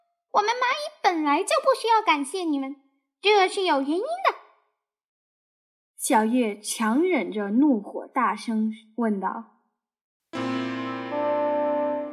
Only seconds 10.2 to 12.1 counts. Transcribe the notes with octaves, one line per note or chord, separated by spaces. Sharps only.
A#2 C4 E4
D4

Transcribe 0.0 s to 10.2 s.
我们蚂蚁本来就不需要感谢你们，这是有原因的。”小月强忍着怒火，大声问道